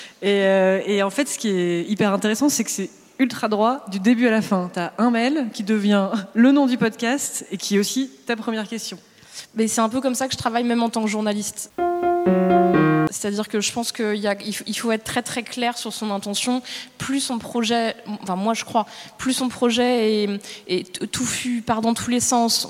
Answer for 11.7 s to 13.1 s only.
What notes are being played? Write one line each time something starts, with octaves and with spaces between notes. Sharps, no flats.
F4
F4
F#3
F4
D#3